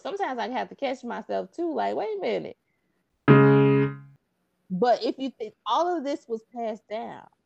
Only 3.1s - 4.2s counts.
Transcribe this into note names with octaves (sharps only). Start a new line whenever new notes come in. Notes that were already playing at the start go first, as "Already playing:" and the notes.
C#3 G#3